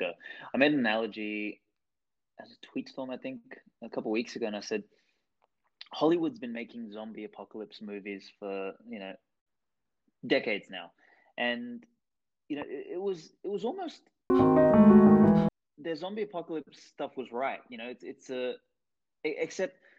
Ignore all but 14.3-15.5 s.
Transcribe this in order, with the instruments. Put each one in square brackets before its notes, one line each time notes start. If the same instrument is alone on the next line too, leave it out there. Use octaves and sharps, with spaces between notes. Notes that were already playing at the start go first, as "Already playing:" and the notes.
Already playing: [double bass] C4 [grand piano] F#4
[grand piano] D#3
D#4
[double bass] G#3 [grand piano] A3
[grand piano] F#4
D#3
E3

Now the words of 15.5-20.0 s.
their zombie apocalypse stuff was right. You know, it's it's a except